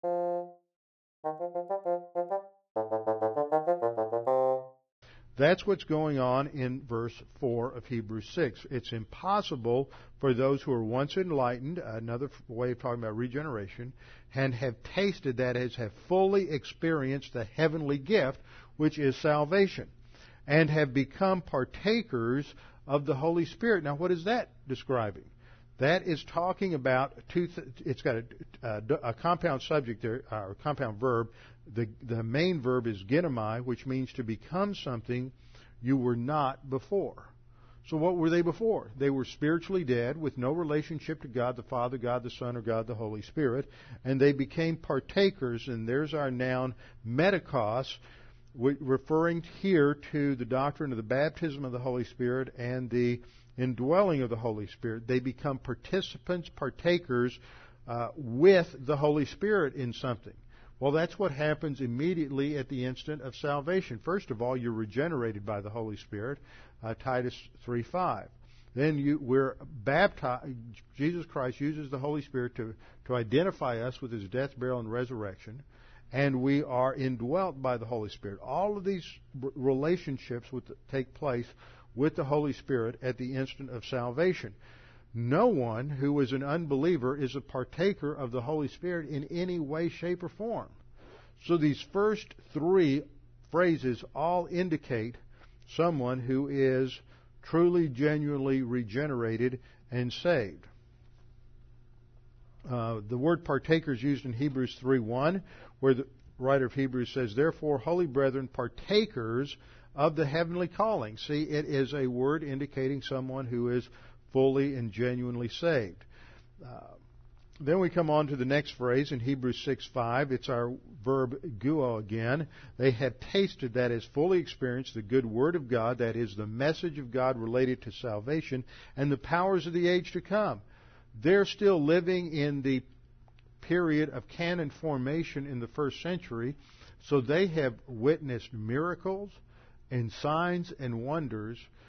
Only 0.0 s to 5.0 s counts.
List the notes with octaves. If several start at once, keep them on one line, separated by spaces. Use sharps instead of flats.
F3
D#3
F3
F3
G3
F3
F3
G3
A2
A2
A2
A2
D3
D#3
F3
A#2
A2
A#2
C3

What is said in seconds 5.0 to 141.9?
That's what's going on in verse 4 of Hebrews 6. It's impossible for those who are once enlightened, another way of talking about regeneration, and have tasted that is, have fully experienced the heavenly gift, which is salvation and have become partakers of the Holy Spirit. Now, what is that describing? That is talking about two. Th- it's got a, a, a, compound subject there, or compound verb. The the main verb is ginomai, which means to become something you were not before. So what were they before? They were spiritually dead with no relationship to God the Father, God the Son, or God the Holy Spirit, and they became partakers, and there's our noun, metochos, referring here to the doctrine of the baptism of the Holy Spirit and the indwelling of the Holy Spirit. They become participants, partakers uh, with the Holy Spirit in something. Well, that's what happens immediately at the instant of salvation. First of all, you're regenerated by the Holy Spirit, uh, Titus 3:5. Then you, we're baptized. Jesus Christ uses the Holy Spirit to, to identify us with His death, burial, and resurrection and we are indwelt by the Holy Spirit. All of these relationships would take place with the Holy Spirit at the instant of salvation. No one who is an unbeliever is a partaker of the Holy Spirit in any way, shape, or form. So these first three phrases all indicate someone who is truly, genuinely regenerated and saved. Uh, the word partaker is used in Hebrews 3.1, where the writer of Hebrews says, Therefore, holy brethren, partakers of the heavenly calling. See, it is a word indicating someone who is fully and genuinely saved. Uh, then we come on to the next phrase in Hebrews 6:5. It's our verb guo again. They have tasted, that is, fully experienced the good word of God, that is, the message of God related to salvation, and the powers of the age to come. They're still living in the period of canon formation in the first century, so they have witnessed miracles and signs and wonders